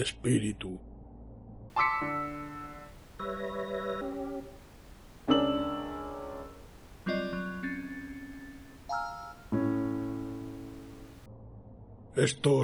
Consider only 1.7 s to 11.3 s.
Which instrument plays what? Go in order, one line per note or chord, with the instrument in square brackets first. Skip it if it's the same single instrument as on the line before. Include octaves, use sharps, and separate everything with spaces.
[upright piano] A5 C6 D6 E6 B6 C#7
D3
[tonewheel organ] G3 B4 C#5 E5 A#6
C#4 G4
[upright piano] C#2 C#4 D4 A#4 E6 F#7
[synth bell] F#3 G3 C4 F4 D5 D#5
F#3
C4 C#4 A6
F5 G#5 A#5 E6 F6
[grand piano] A2 C#4